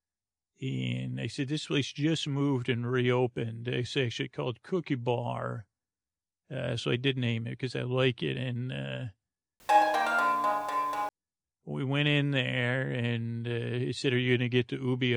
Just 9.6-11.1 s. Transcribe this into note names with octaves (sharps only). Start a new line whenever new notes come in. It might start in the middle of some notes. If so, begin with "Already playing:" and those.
D#3 G#5
G#5
A#3 G5
F5
D3
G#3
D3
G#3